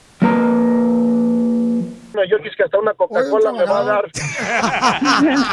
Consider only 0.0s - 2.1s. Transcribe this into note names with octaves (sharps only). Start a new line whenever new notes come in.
F3 A#3 B4 A#5